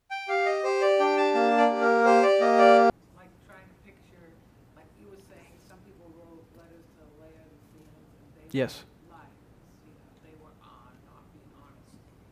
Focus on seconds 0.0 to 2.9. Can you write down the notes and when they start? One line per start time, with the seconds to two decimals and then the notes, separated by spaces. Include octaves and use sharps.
0.11 G5
0.28 G4 F5
0.46 D#5
0.64 G4 C5
0.81 D5
0.99 D4 G5
1.17 A5
1.34 A#3 A5
1.57 D5
1.70 G4
1.81 A#4
2.05 G4 C5
2.23 D5
2.40 A#3 D#5
2.58 D5